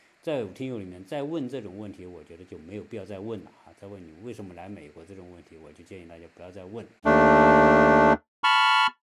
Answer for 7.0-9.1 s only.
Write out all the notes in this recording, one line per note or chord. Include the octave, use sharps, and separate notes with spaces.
D#2 A3 D4
A5 B5 C#6 F6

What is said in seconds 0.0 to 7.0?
在听友里面再问这种问题，我觉得就没有必要再问了哈。再问你为什么来美国这种问题，我就建议大家不要再问